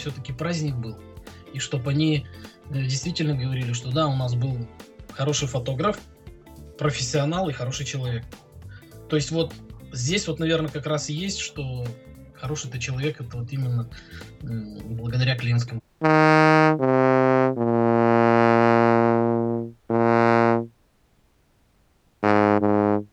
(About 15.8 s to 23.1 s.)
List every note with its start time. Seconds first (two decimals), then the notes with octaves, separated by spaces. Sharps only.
16.03 D#3
16.80 C3
17.58 A#2
19.90 A#2
22.23 G#2
22.61 G#2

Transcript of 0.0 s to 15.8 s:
все-таки праздник был. И чтобы они э, действительно говорили, что да, у нас был хороший фотограф, профессионал и хороший человек. То есть вот здесь вот, наверное, как раз и есть, что хороший ты человек, это вот именно благодаря клиентскому